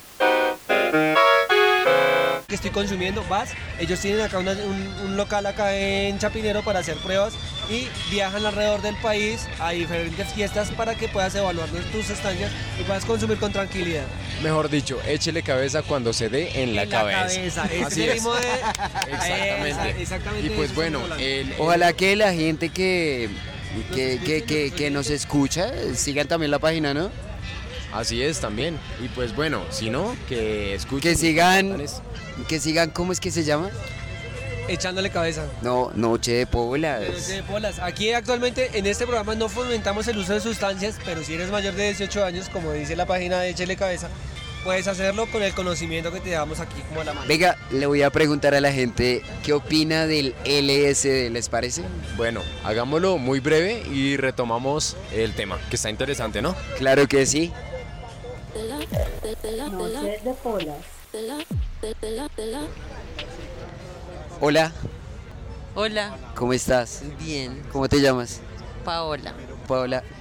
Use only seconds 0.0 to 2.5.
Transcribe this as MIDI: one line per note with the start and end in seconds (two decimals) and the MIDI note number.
0.21 0.50 59
0.21 0.50 63
0.21 0.50 66
0.21 0.50 67
0.21 0.50 71
0.21 0.50 72
0.70 0.87 42
0.70 0.87 55
0.70 0.87 56
0.70 0.87 60
0.70 0.87 65
0.93 1.13 51
1.16 1.42 70
1.16 1.42 73
1.16 1.42 76
1.50 1.81 66
1.50 1.81 68
1.85 2.35 49
1.85 2.35 52
1.85 2.35 59
1.85 2.35 64
1.85 2.35 72